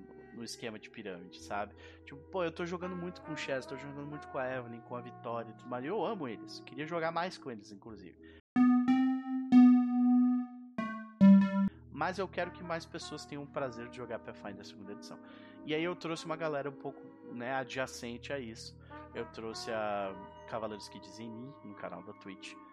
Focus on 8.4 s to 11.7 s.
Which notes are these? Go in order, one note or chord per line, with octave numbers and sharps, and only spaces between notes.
B3
C4
B3
A3
G3
G3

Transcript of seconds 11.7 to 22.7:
Mas eu quero que mais pessoas tenham o prazer de jogar Pathfinder segunda edição. E aí eu trouxe uma galera um pouco, né, adjacente a isso. Eu trouxe a Cavaleiros que dizem no canal da Twitch.